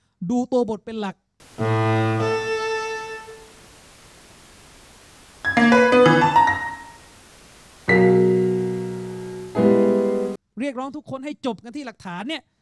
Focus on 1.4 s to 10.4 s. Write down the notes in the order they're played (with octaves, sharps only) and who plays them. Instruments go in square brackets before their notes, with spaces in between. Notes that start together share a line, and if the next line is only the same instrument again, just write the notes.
[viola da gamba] A2
A4
[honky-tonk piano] G#6
A#3
B4
B3
E3
A5
A#5
A#6
[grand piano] B2 F#3 G#4 A#4 F5 B6
G3 G#3 B3 E4 G#4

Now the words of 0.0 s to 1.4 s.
ดูตัวบทเป็นหลัก